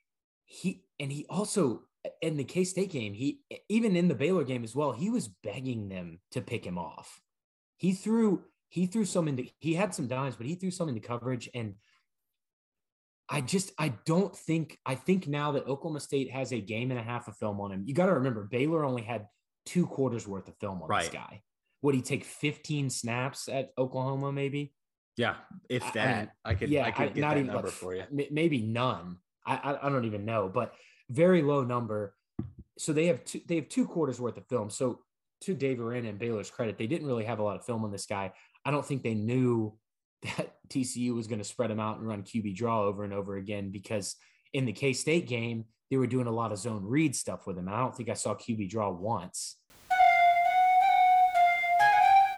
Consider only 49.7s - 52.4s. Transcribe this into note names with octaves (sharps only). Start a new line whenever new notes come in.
F#5
F5
F#5
G5
F#5
F5
G#5
F#5
G5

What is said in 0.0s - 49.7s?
he and he also in the K State game, he even in the Baylor game as well, he was begging them to pick him off. He threw he threw some into he had some dimes, but he threw some into coverage. And I just I don't think I think now that Oklahoma State has a game and a half of film on him. You got to remember Baylor only had two quarters worth of film on right. this guy. Would he take 15 snaps at Oklahoma? Maybe. Yeah, if that, I, mean, I could. Yeah, I could get not that even number like, for you. Maybe none. I, I I don't even know, but very low number. So they have two, they have two quarters worth of film. So to Dave Aranda and Baylor's credit, they didn't really have a lot of film on this guy. I don't think they knew that TCU was going to spread him out and run QB draw over and over again because in the K State game, they were doing a lot of zone read stuff with him. I don't think I saw QB draw once.